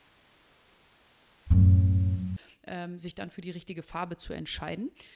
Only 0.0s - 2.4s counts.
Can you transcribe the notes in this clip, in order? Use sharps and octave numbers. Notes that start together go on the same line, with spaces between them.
F#2 A2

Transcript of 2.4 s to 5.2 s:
ähm, sich dann für die richtige Farbe zu entscheiden.